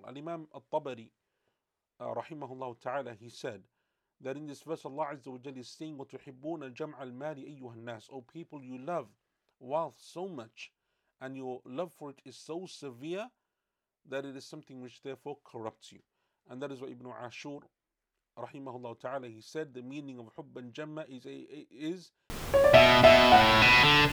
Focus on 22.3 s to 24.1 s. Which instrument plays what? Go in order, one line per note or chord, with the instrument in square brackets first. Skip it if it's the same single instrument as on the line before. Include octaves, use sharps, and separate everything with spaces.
[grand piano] C#5
D5
[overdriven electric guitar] B2 [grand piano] E5
[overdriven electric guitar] B2 [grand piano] E5
[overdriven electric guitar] A2 [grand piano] F#5
[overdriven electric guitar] B2
D3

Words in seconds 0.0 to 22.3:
Al Imam al Tabari, uh, rahimahullah ta'ala, he said that in this verse Allah Azza wa Jalla is saying, وَتُحِبُّونَ جَمْعَ الْمَالِ أَيُّهَا النَّاسِ O people, you love wealth so much and your love for it is so severe that it is something which therefore corrupts you. And that is what Ibn Ashur rahimahullah ta'ala, he said the meaning of hubban jamma is a, is